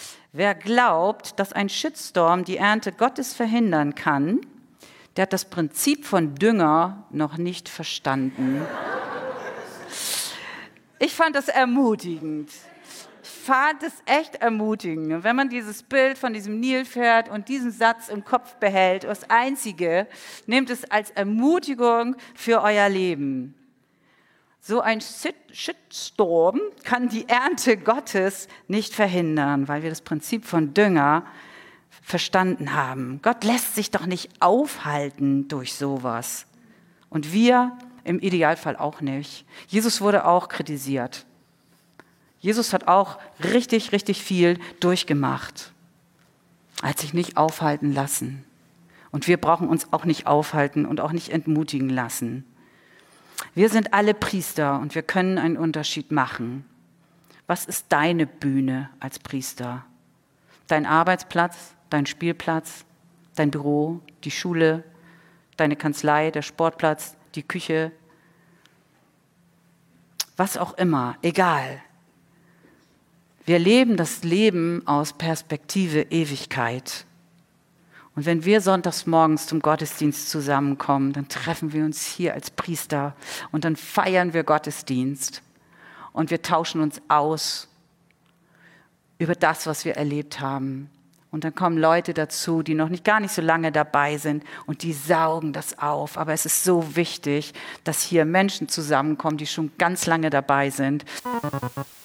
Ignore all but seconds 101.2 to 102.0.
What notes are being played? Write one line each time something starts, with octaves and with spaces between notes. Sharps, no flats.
B3
A#3
D3
C#3
B2
C#3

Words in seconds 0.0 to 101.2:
Wer glaubt, dass ein Shitstorm die Ernte Gottes verhindern kann, der hat das Prinzip von Dünger noch nicht verstanden. Ich fand das ermutigend. Fand es echt ermutigend. wenn man dieses Bild von diesem Nilpferd und diesen Satz im Kopf behält, das Einzige, nehmt es als Ermutigung für euer Leben. So ein Shitstorm kann die Ernte Gottes nicht verhindern, weil wir das Prinzip von Dünger verstanden haben. Gott lässt sich doch nicht aufhalten durch sowas. Und wir im Idealfall auch nicht. Jesus wurde auch kritisiert. Jesus hat auch richtig, richtig viel durchgemacht, hat sich nicht aufhalten lassen. Und wir brauchen uns auch nicht aufhalten und auch nicht entmutigen lassen. Wir sind alle Priester und wir können einen Unterschied machen. Was ist deine Bühne als Priester? Dein Arbeitsplatz, dein Spielplatz, dein Büro, die Schule, deine Kanzlei, der Sportplatz, die Küche, was auch immer, egal. Wir leben das Leben aus Perspektive Ewigkeit. Und wenn wir sonntags morgens zum Gottesdienst zusammenkommen, dann treffen wir uns hier als Priester und dann feiern wir Gottesdienst und wir tauschen uns aus über das, was wir erlebt haben. Und dann kommen Leute dazu, die noch nicht gar nicht so lange dabei sind und die saugen das auf. Aber es ist so wichtig, dass hier Menschen zusammenkommen, die schon ganz lange dabei sind